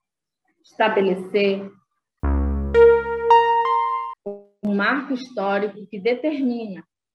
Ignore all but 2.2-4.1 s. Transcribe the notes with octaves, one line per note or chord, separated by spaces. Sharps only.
C#2
A#4
A#5
C6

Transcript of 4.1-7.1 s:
um marco histórico que determina